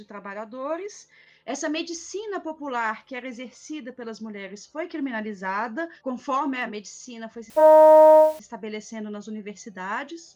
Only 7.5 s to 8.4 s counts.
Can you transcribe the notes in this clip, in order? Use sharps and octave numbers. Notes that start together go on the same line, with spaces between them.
D#4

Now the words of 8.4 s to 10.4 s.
estabelecendo nas universidades.